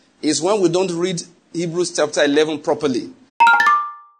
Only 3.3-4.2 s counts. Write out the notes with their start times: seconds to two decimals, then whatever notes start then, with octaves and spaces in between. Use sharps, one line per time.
3.40 A#5
3.47 F6
3.53 G#5
3.60 A6
3.67 D6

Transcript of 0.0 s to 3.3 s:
It's when we don't read Hebrews chapter 11 properly.